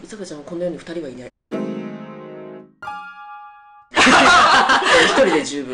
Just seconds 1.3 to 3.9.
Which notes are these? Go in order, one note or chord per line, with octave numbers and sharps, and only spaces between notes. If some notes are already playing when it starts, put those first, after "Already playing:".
D#3 F#3 G#3 A3 C4 D#4
G#5 D6 F6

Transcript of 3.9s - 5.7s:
一人で十分。